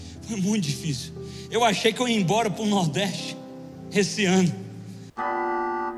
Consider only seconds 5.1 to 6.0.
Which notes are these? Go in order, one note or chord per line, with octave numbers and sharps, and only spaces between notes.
A#2 B3 D4 G4 B5